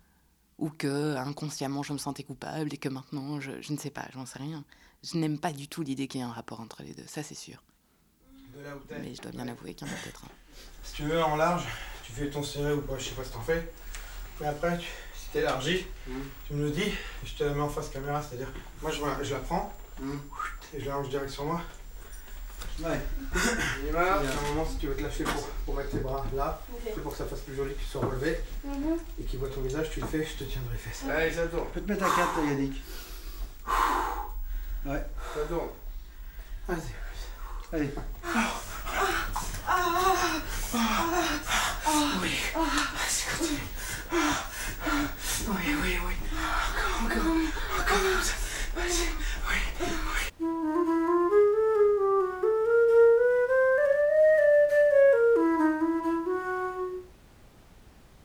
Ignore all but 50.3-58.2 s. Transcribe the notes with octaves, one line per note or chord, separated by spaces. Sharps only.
E4
D#4
F4
E4
F4
G#4
A4
G#4
G4
F#4
A4
A#4
A#4
B4
C5
D5
C#5
D5
D#5
D5
D5
C#5
A#4
E4
D#4
E4
E4
F#4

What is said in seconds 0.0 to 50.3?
Ou que inconsciemment je me sentais coupable et que maintenant je, je ne sais pas, j'en sais rien. Je n'aime pas du tout l'idée qu'il y ait un rapport entre les deux, ça c'est sûr. De là où. Mais je dois bien avouer qu'il y en a peut-être un. Si tu veux, en large, tu fais ton serré ou pas, je sais pas si t'en fais. Mais après, tu, t'élargis, tu me le dis, et je te la mets en face caméra, c'est-à-dire, moi je, la- je la prends, et je la range direct sur moi. Ouais. Et là, il y a un moment, si tu veux te lâcher pour, pour mettre tes bras là, c'est pour que ça fasse plus joli, que tu sois relevé, Mhm. et qu'il voit ton visage, tu le fais, je te tiendrai les fesses. Allez, ça tourne. Peux te mettre à 4, Yannick. Ouais. Ça tourne. Vas-y. Allez. Oui. Vas-y, continue. Oui, oui, oui. Encore, encore. Encore. Vas-y. Oui, oui.